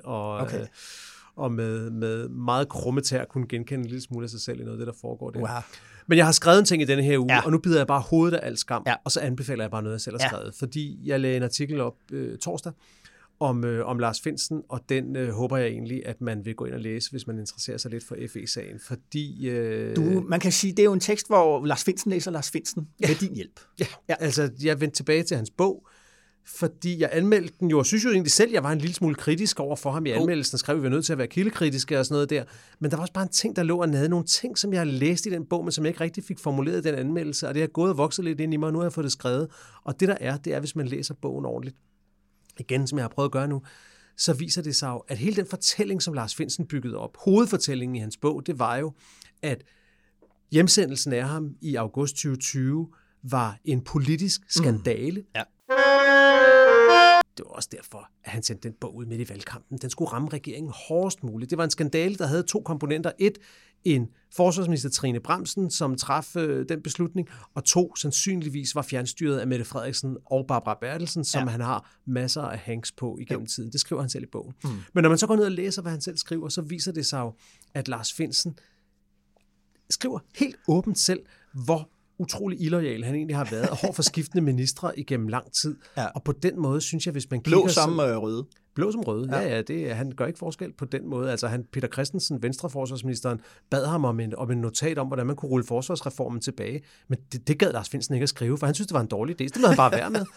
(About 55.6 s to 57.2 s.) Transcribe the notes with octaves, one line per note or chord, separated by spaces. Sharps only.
C4
C#4
C#4
C4
A#3
F4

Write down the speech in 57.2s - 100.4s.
det var også derfor, at han sendte den bog ud midt i valgkampen. Den skulle ramme regeringen hårdest muligt. Det var en skandale, der havde to komponenter. Et, en forsvarsminister Trine Bremsen, som traf øh, den beslutning, og to, sandsynligvis var fjernstyret af Mette Frederiksen og Barbara Bertelsen, som ja. han har masser af hanks på igennem jo. tiden. Det skriver han selv i bogen. Mm. Men når man så går ned og læser, hvad han selv skriver, så viser det sig jo, at Lars Finsen skriver helt åbent selv, hvor utrolig illoyal han egentlig har været, og hård for skiftende ministre igennem lang tid. Ja. Og på den måde synes jeg, hvis man kigger... Blå som øh, røde. Blå som røde, ja, ja, ja det, han gør ikke forskel på den måde. Altså han, Peter Christensen, venstreforsvarsministeren, bad ham om en, om en notat om, hvordan man kunne rulle forsvarsreformen tilbage. Men det, det gad Lars Finsen ikke at skrive, for han synes, det var en dårlig idé. Det må han bare være med.